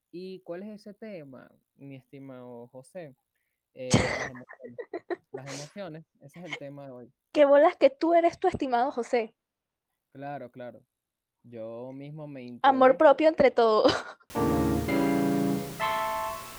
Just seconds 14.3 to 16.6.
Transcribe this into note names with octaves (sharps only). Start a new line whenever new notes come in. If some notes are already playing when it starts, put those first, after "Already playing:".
D#2 A2 C#3 A#3 D4
C#3 E3 G3 C7
E5 A5 C6 C#6 E6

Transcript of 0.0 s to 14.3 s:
¿Y cuál es ese tema, mi estimado José? Eh, las emociones. Las emociones, ese es el tema de hoy. Qué bolas que tú eres tu estimado José. Claro, claro. Yo mismo me Amor introduje, propio entre todos,